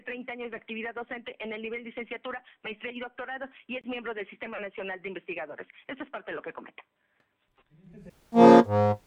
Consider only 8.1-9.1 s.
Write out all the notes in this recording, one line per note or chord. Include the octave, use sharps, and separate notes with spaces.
C#3 F3 A#3
G#2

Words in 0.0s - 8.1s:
30 años de actividad docente en el nivel licenciatura maestría y doctorado y es miembro del Sistema Nacional de Investigadores. Esto es parte de lo que comenta. en este